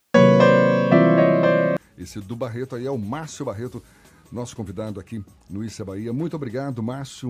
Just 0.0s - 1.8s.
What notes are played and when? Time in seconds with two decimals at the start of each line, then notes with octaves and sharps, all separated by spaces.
0.14 C3 D#3 F#3 A#3 B4 C#5
0.40 C5 D5
0.91 E3 G3 C4 F4 D5 E5
1.18 C#5 D#5
1.43 C5 D5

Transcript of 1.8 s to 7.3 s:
Esse do Barreto aí é o Márcio Barreto, nosso convidado aqui no Issa Bahia. Muito obrigado, Márcio.